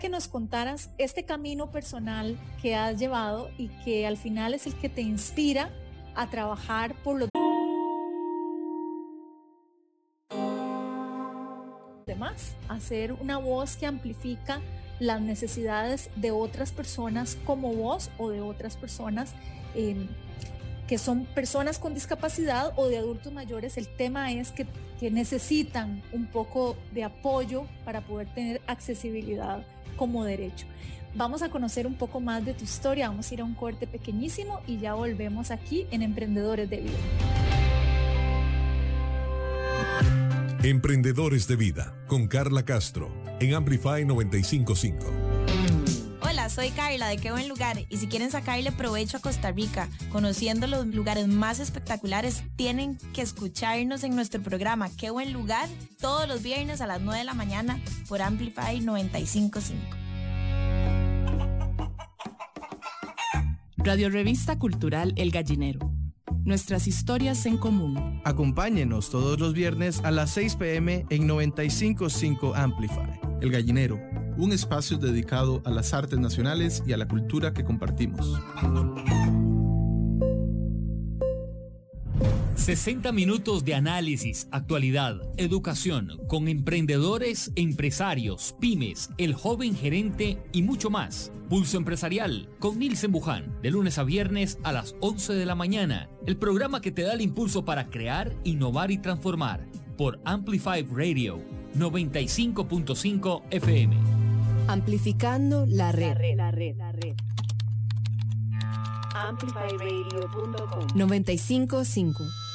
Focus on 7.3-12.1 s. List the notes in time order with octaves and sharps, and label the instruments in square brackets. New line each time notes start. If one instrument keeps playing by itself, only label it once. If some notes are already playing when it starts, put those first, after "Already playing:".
[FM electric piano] D#4 F4 A#5
[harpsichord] D#3 G#3 G4 [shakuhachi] C4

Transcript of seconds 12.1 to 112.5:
demás, a ser una voz que amplifica las necesidades de otras personas como vos o de otras personas eh, que son personas con discapacidad o de adultos mayores, el tema es que, necesitan un poco de apoyo para poder tener accesibilidad como derecho. Vamos a conocer un poco más de tu historia, vamos a ir a un corte pequeñísimo y ya volvemos aquí en Emprendedores de Vida. Emprendedores de Vida con Carla Castro en Amplify 955 soy Carla de Qué Buen Lugar y si quieren sacarle provecho a Costa Rica, conociendo los lugares más espectaculares, tienen que escucharnos en nuestro programa Qué Buen Lugar todos los viernes a las 9 de la mañana por Amplify 955. Radio Revista Cultural El Gallinero. Nuestras historias en común. Acompáñenos todos los viernes a las 6 pm en 955 Amplify. El Gallinero un espacio dedicado a las artes nacionales y a la cultura que compartimos. 60 minutos de análisis, actualidad, educación, con emprendedores, empresarios, pymes, el joven gerente y mucho más. Pulso Empresarial con Nilsen Buján, de lunes a viernes a las 11 de la mañana. El programa que te da el impulso para crear, innovar y transformar. Por Amplify Radio 95.5 FM. Amplificando la red. La red, 955.